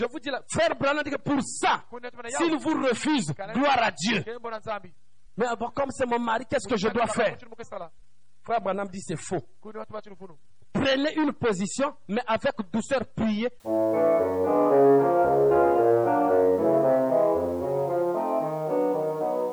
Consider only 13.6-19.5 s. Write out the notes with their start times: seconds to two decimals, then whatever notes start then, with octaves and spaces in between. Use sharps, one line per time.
13.65 A2
13.92 E3 A3 D4
14.18 F#2
14.44 D#3 G#3 B3 D4
14.70 C#3
14.97 F3 A#3
15.23 C#2
15.50 B2 G#3 C#4 F4
15.76 A#2
16.03 F#3 A#3 D4
16.29 F#2
16.55 C#3 E3 A3
16.82 C3
17.09 E3 G#3
17.35 F2
17.61 C#3 F#3
17.88 F3
18.14 A3 C4 D#4
18.40 D#3
18.67 F#3 B3 D4
18.93 D#3
19.19 F#3 B3 D#4